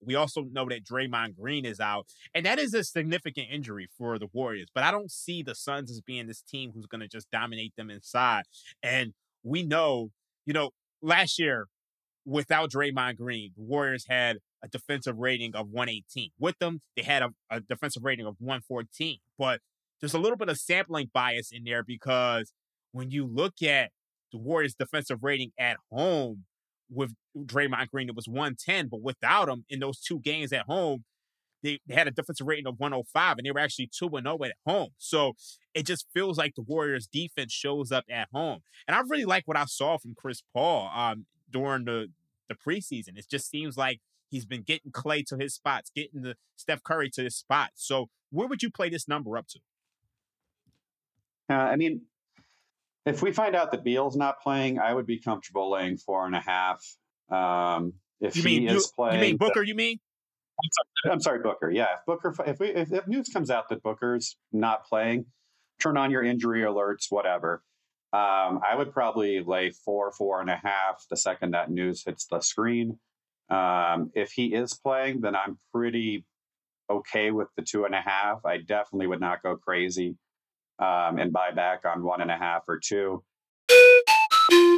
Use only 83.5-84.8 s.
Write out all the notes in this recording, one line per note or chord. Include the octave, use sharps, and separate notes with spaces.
B4
A5
E6
F4